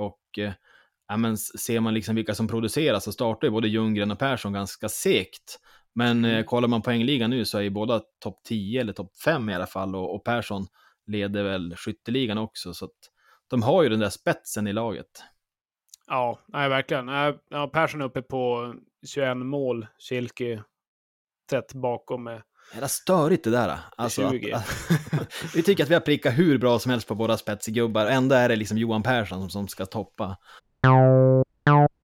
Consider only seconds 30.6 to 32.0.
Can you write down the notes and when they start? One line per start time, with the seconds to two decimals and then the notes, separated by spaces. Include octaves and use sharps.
30.84 C3
31.67 D3